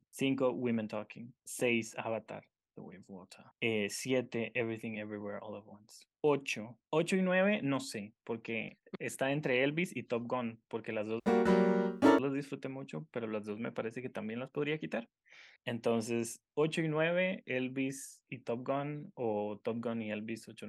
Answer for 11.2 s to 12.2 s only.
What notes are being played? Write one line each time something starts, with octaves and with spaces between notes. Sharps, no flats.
G3 A#3 F#4
F#3 G3 A#3
C#4 D4 E4 A4 A#4 D5